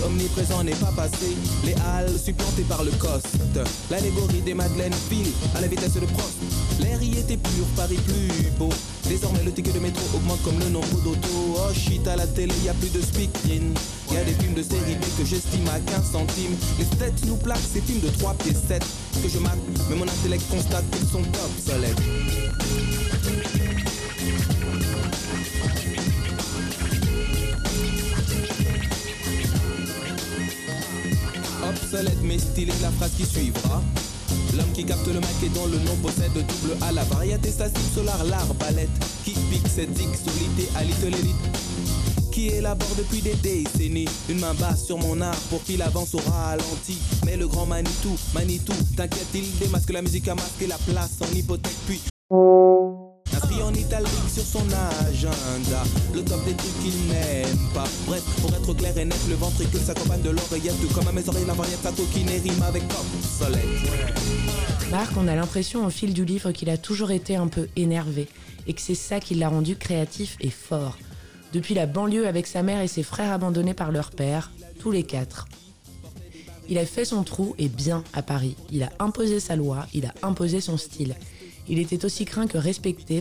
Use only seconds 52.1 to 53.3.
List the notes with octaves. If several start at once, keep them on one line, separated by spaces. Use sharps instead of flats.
F#3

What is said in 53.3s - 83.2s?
inscrit en italique sur son agenda. Le top des trucs qu'il n'aime pas. Bref, pour être clair et net, le ventricule s'accompagne de l'oreillette, comme à mes oreilles la variette, sa coquine rime avec comme soleil. Marc, on a l'impression au fil du livre qu'il a toujours été un peu énervé et que c'est ça qui l'a rendu créatif et fort depuis la banlieue avec sa mère et ses frères abandonnés par leur père, tous les quatre. Il a fait son trou et bien à Paris. Il a imposé sa loi, il a imposé son style. Il était aussi craint que respecté